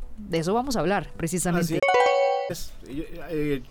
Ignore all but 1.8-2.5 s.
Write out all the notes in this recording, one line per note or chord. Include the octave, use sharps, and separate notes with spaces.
C#5
F#5
B4
G5
C#5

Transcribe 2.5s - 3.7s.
Así es.